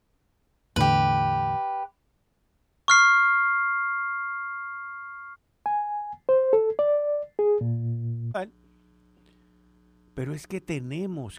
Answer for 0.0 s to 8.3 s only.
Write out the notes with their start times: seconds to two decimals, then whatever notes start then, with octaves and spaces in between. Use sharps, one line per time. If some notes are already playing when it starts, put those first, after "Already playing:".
0.76 E2 A2 D3 G4 B4
2.88 C#6 F6 C7
5.66 G#5
6.29 C5
6.53 A4
6.79 D5
7.39 G#4
7.61 A#2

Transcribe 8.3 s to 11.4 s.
dar. Pero es que tenemos